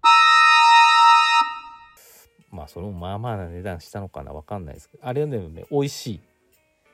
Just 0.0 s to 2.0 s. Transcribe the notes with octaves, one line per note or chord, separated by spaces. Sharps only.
A#5 D#6 E6